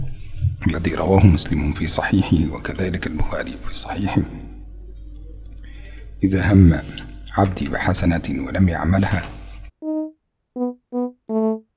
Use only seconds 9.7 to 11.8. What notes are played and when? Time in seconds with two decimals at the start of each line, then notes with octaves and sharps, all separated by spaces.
9.83 D#4
10.56 B3
10.93 B3
11.29 A3